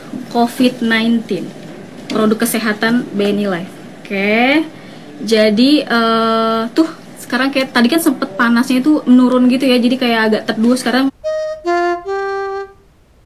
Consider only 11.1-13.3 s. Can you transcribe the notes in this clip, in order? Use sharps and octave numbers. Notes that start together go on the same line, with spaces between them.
D#5
F4
G4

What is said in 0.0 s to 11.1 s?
COVID-19 produk kesehatan Benny Life. Oke. Jadi uh, tuh sekarang kayak tadi kan sempet panasnya itu menurun gitu ya jadi kayak agak teduh sekarang